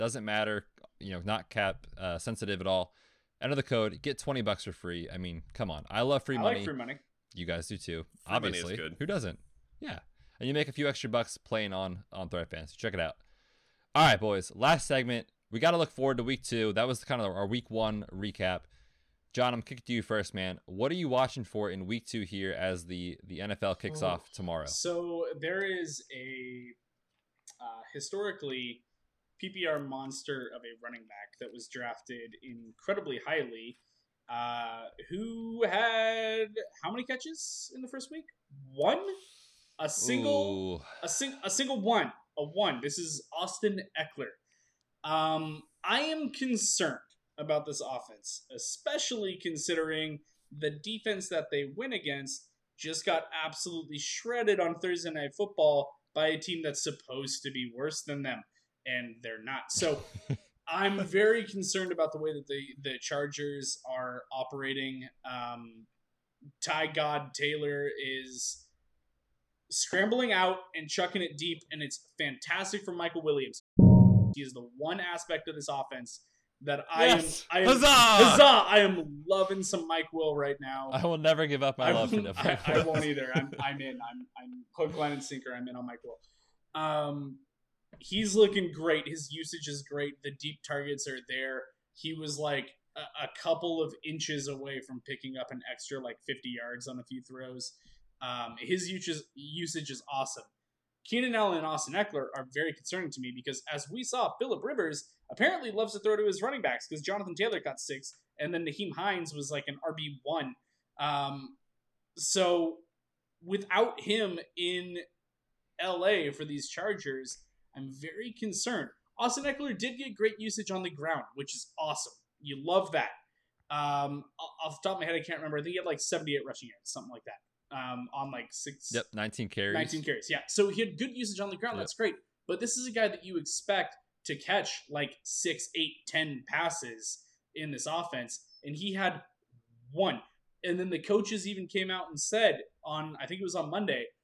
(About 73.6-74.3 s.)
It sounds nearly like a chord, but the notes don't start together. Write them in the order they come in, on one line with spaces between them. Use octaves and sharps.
F#3 B2 G#2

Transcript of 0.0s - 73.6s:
Doesn't matter, you know, not cap uh, sensitive at all. Enter the code, get 20 bucks for free. I mean, come on. I love free I money. like free money. You guys do too. Free money is obviously. good. Who doesn't? Yeah. And you make a few extra bucks playing on on Thrive Fantasy. Check it out. All right, boys. Last segment. We got to look forward to week two. That was kind of our week one recap. Jon, I'm kicking to you first, man. What are you watching for in week two here as the the NFL kicks Oh. off tomorrow? So there is a uh, historically PPR monster of a running back that was drafted incredibly highly. Uh, who had how many catches in the first week? One, a single, Ooh. a sing, a single one, a one. This is Austin Ekeler. Um, I am concerned about this offense, especially considering the defense that they win against just got absolutely shredded on Thursday Night Football by a team that's supposed to be worse than them, and they're not. So I'm very concerned about the way that the the Chargers are operating. Um, Tyrod Taylor is scrambling out and chucking it deep, and it's fantastic for Michael Williams.